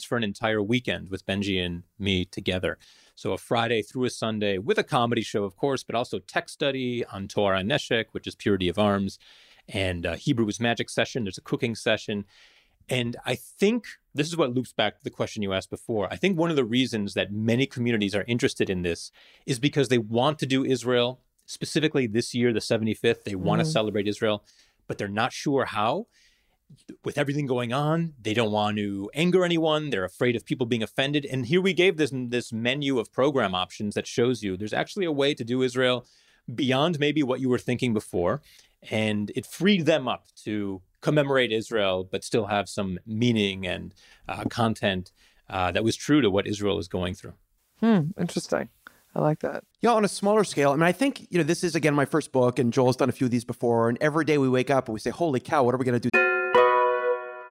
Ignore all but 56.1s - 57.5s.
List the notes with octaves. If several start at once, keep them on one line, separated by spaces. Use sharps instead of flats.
F#4 C5 F6 A6 D#7
F#4 B4 D#5 B5 C#6